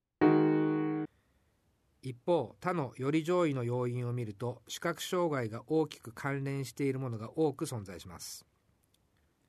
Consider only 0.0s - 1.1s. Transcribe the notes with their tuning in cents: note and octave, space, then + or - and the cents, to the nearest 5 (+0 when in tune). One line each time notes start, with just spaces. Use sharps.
D#3 +0 G#3 +0 F#4 +0